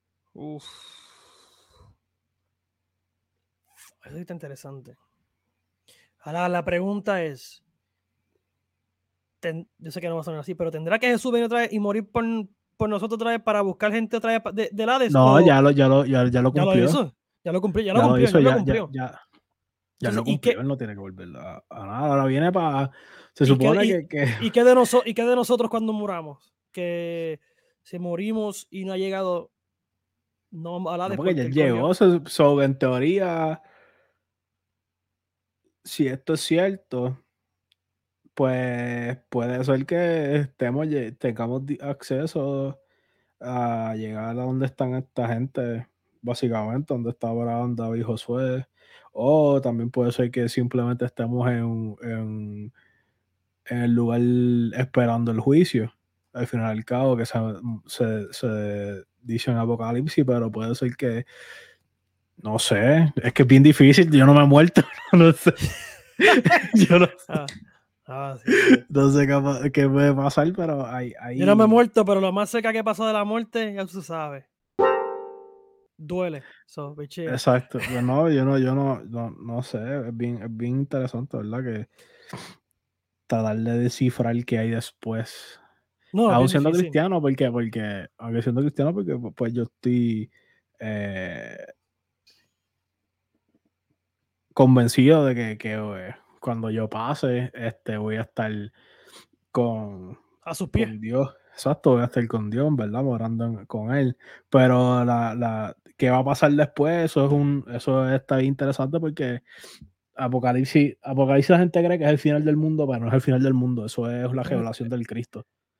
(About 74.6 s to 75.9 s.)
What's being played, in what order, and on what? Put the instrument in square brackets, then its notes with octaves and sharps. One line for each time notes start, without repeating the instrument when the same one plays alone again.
[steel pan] G4 A4 A#4 C5 A#5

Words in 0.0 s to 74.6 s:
Uf. Eso está interesante. Ahora la pregunta es, yo sé que no va a sonar así, pero ¿tendrá que Jesús venir otra vez y morir por, por nosotros otra vez para buscar gente otra vez de, del Hades? No, ya lo, ya, lo, ya, ya lo cumplió. Ya lo hizo, ya lo cumplió, ya lo cumplió. ya, lo cumplió. Ya, ya, lo cumplió, él no tiene que volver a, nada, ahora viene para... Se supone que, que, ¿y, qué de ¿Y qué de nosotros cuando muramos? Que si morimos y no ha llegado... No, a la no, porque ya llegó, so, en teoría, si esto es cierto, pues puede ser que estemos, tengamos acceso a llegar a donde están esta gente, básicamente, donde está Abraham, David, Josué, o también puede ser que simplemente estemos en, en, el lugar esperando el juicio, al final del cabo, que se, se, dice en Apocalipsis, pero puede ser que, no sé, es que es bien difícil, yo no me he muerto, no sé. yo no sé. Ah. No sé qué, puede pasar, pero ahí, Yo no me he muerto, pero lo más cerca que pasó de la muerte, ya se sabe.